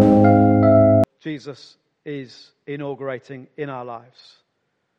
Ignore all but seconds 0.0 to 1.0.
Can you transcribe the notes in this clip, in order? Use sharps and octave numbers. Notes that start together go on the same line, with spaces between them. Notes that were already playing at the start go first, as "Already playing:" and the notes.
Already playing: G#2 G#3 C4
F5
E5